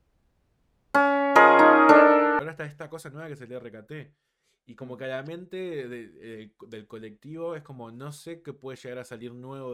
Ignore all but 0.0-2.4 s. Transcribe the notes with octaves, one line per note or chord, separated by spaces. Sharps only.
C#4
F3 G#4 A#4 D#5
D#4
D4 A4 A#4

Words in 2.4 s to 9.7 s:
ahora está esta cosa nueva que se le RKT. Y como que a la mente eh, del colectivo es como, no sé qué puede llegar a salir nuevo